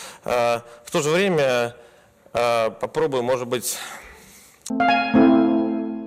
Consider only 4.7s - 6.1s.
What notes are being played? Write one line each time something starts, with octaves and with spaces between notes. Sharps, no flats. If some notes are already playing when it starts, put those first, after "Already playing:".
Already playing: A3 C4
F5
G#5
A3 C4 E4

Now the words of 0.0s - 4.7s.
А, в то же время попробую, может быть,